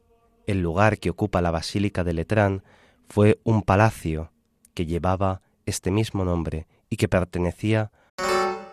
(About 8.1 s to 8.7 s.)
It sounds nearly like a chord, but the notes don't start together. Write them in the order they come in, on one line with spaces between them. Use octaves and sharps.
F#3 G3 A4